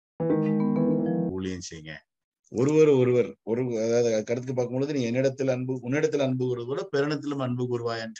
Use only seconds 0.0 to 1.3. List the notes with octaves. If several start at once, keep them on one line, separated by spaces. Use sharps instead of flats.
E3
D#3 G#3
G#3
B3
E3 B3
D#3 B3
E3
F3